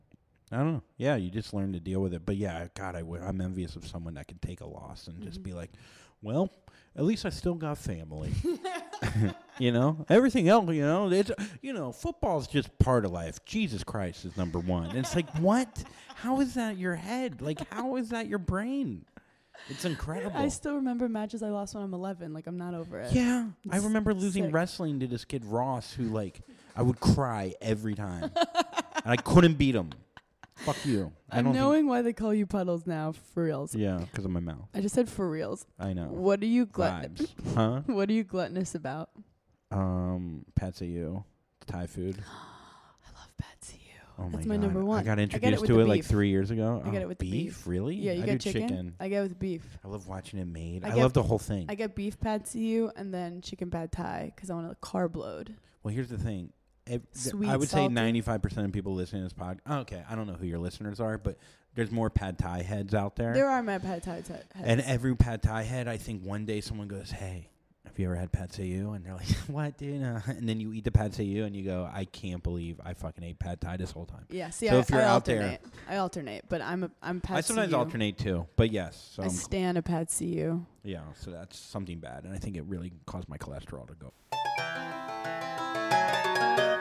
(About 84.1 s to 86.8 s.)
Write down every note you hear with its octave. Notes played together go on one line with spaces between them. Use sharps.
A5
G#5
E3 G5
C4
E4
A3
E3
C4
E4
A3
F#3 G#5
D#4
A5
F#3
G#5
A#3
F#3 D#5